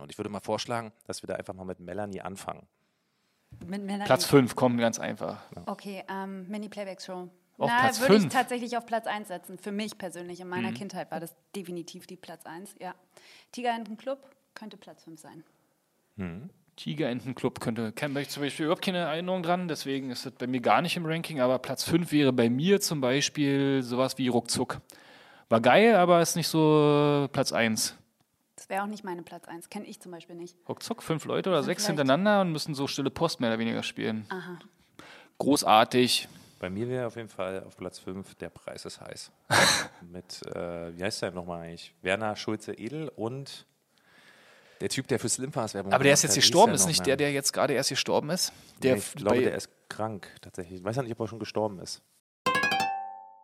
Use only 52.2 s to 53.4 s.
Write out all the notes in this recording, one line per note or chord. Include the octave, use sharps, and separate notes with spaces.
C5
C#5
G#5
G5
A5